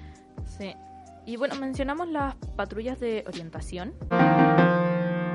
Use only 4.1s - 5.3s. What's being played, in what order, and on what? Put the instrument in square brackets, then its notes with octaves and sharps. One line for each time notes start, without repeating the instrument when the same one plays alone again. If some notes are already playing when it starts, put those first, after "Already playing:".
Already playing: [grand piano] F3 A#3
D#3
D#3
F3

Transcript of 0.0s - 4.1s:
Sí. Y bueno, mencionamos las patrullas de orientación.